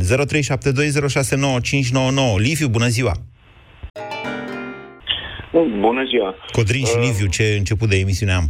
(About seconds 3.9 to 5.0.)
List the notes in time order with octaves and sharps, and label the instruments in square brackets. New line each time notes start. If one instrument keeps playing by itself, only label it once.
[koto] A2 C3 [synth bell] D#5 G#5
[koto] D5 [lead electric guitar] E5 A5
[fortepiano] C#2 D4 F#6 [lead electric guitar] B3 [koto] A#4
[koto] C4 F4 [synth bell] G4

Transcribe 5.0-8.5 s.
Bună ziua! Codrin și Liviu, ce început de emisiune am.